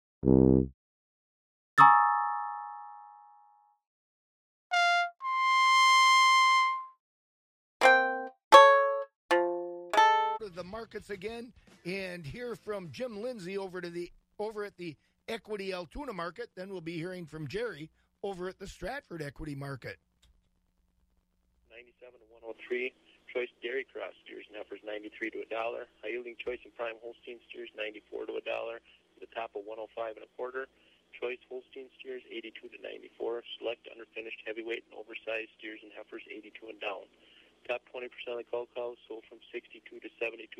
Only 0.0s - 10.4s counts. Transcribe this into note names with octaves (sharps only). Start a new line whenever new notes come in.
C2
G#5 A#5 C#6 D#6 E6 A6
F5
C6
A#3 C4 G5
A4 C#5
F3
G#3 A4